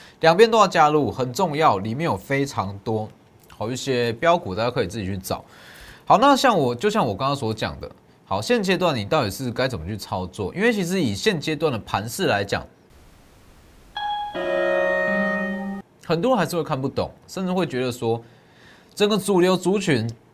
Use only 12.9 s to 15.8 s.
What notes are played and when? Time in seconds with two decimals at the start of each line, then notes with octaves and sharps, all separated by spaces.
13.97 G#5
14.35 F#3 E4 F4 D#5
15.08 G3